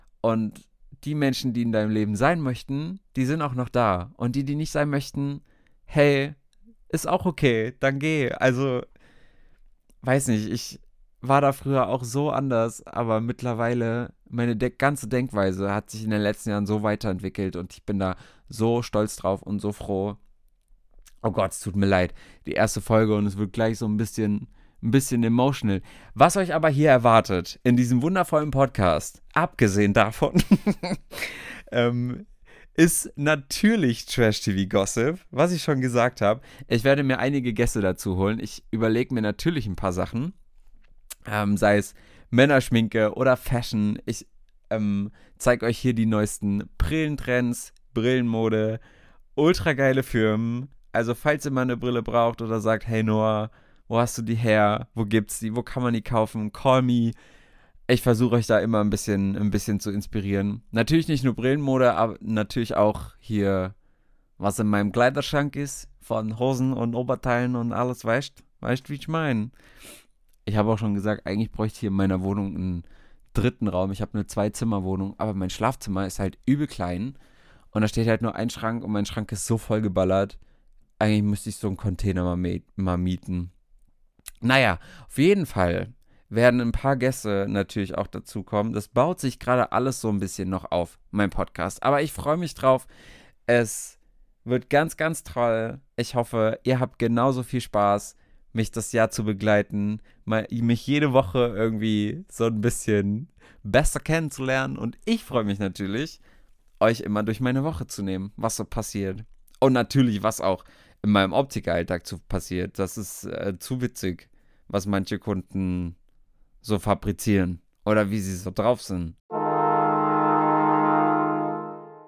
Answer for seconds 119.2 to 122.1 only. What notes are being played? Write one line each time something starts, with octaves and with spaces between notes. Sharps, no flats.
D#3 G#3 D#4 F4 A4